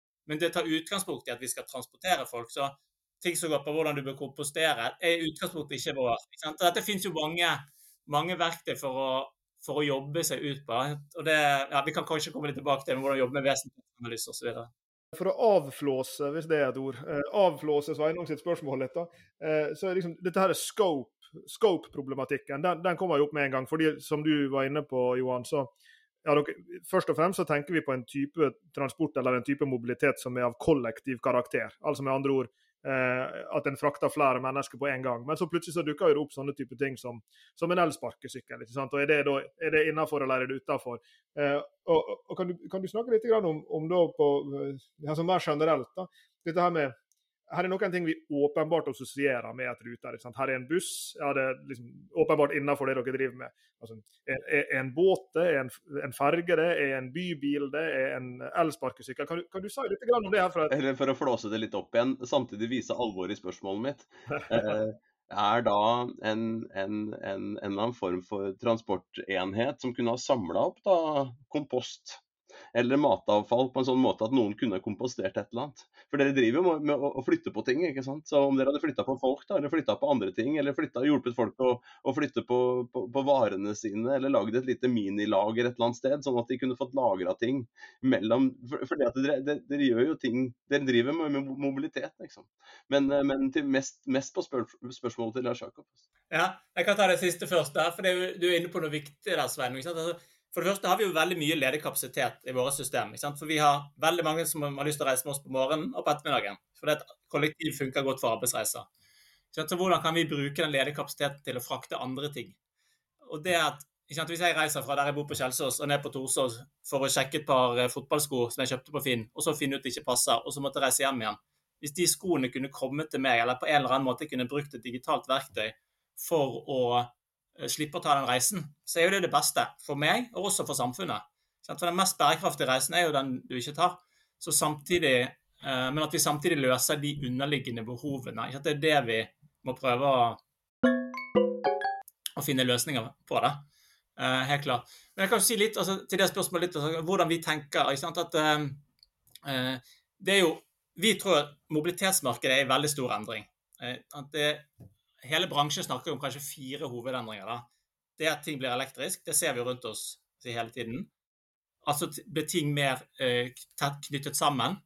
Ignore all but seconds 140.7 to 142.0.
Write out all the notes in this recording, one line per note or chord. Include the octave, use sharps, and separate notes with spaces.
B3 C5 E5 C#6 G#6 A6
C6 C#7
G#3 F4 B4 C5
G4 G#4 C#5 F#5 G#5
G5 G#6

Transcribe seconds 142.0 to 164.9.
å finne løsninger på. det. Eh, helt klart. Men jeg kan si litt altså, til det spørsmålet litt, altså, hvordan vi tenker. ikke sant, At, det er jo, Vi tror at mobilitetsmarkedet er i veldig stor endring. At det, hele bransjen snakker om kanskje fire hovedendringer. da det at ting blir elektrisk, det ser vi rundt oss hele tiden. Altså blir ting mer eh, tett knyttet sammen.